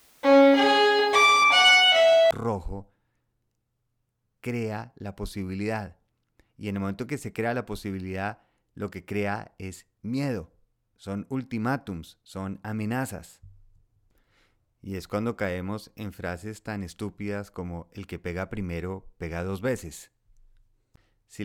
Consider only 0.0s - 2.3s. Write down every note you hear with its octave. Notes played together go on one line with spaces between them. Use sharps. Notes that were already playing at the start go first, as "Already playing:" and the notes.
C#4
G#4
D6
F#5
E5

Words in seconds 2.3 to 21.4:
rojo, crea la posibilidad. Y en el momento que se crea la posibilidad, lo que crea es miedo. Son ultimátums, son amenazas. Y es cuando caemos en frases tan estúpidas como el que pega primero pega dos veces. Si